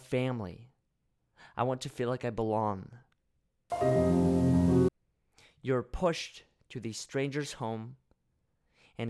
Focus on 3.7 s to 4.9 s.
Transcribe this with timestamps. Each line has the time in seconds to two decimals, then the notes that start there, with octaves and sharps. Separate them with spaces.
3.72 F5
3.81 C3 D#5
3.96 F2
4.10 F3
4.24 F2
4.40 C3
4.53 F2
4.68 C3 F#4